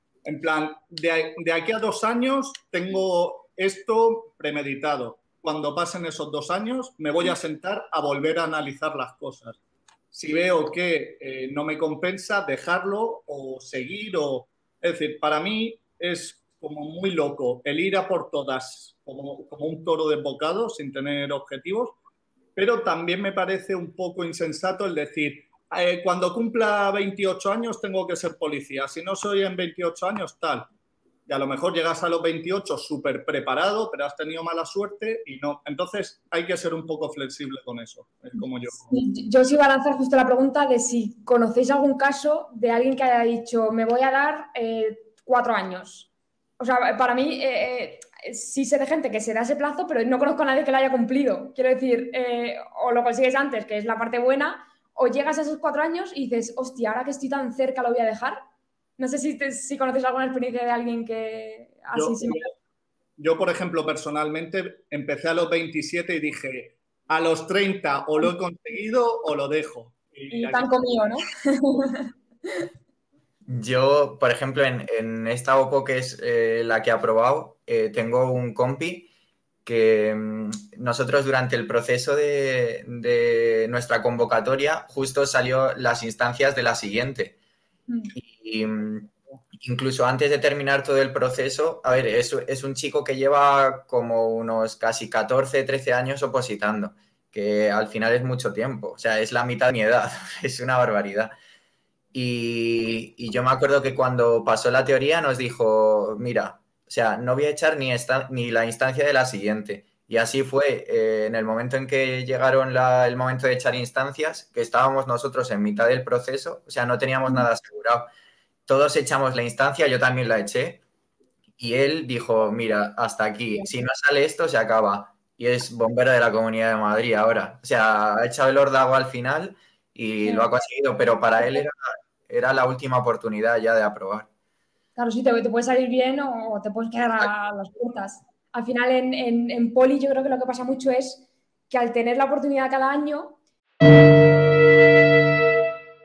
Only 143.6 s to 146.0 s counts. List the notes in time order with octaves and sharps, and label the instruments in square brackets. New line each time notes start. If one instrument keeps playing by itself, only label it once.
[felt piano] G1 [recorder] A#4 [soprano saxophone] E5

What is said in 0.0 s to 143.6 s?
En plan, de, de aquí a dos años tengo esto premeditado. Cuando pasen esos dos años, me voy a sentar a volver a analizar las cosas. Si veo que eh, no me compensa, dejarlo o seguir. O... Es decir, para mí es como muy loco el ir a por todas, como, un toro desbocado, sin tener objetivos, pero también me parece un poco insensato el decir, eh, cuando cumpla 28 años tengo que ser policía, si no soy en 28 años tal. Y a lo mejor llegas a los 28 súper preparado, pero has tenido mala suerte y no. Entonces hay que ser un poco flexible con eso, es como yo. Yo os iba a lanzar justo la pregunta de si conocéis algún caso de alguien que haya dicho, me voy a dar eh, cuatro años. O sea, para mí, eh, sí sé de gente que se da ese plazo, pero no conozco a nadie que lo haya cumplido. Quiero decir, eh, o lo consigues antes, que es la parte buena, o llegas a esos cuatro años y dices, hostia, ahora que estoy tan cerca lo voy a dejar. No sé si, si conoces alguna experiencia de alguien que así yo, yo, por ejemplo, personalmente empecé a los 27 y dije, a los 30 o lo he conseguido o lo dejo. Y, y tan comido, ¿no? Yo, por ejemplo, en, esta OPO, que es eh, la que he aprobado, eh, tengo un compi que mm, nosotros durante el proceso de, nuestra convocatoria justo salió las instancias de la siguiente. Mm. Y, incluso antes de terminar todo el proceso, a ver, es, es un chico que lleva como unos casi 14, 13 años opositando, que al final es mucho tiempo, o sea, es la mitad de mi edad, es una barbaridad. Y, yo me acuerdo que cuando pasó la teoría nos dijo, mira, o sea, no voy a echar ni, esta, ni la instancia de la siguiente. Y así fue eh, en el momento en que llegaron el momento de echar instancias, que estábamos nosotros en mitad del proceso, o sea, no teníamos nada asegurado. Todos echamos la instancia, yo también la eché, y él dijo, mira, hasta aquí, si no sale esto, se acaba. Y es bombero de la Comunidad de Madrid ahora. O sea, ha echado el ordago al final y lo ha conseguido, pero para él era, era la última oportunidad ya de aprobar. Claro, sí, te, te puede salir bien o te puedes quedar a las puertas. Al final, en, en, Poli, yo creo que lo que pasa mucho es que al tener la oportunidad cada año,